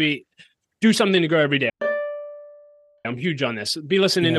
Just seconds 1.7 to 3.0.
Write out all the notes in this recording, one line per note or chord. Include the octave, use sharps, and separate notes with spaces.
D5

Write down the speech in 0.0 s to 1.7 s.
be do something to grow every day.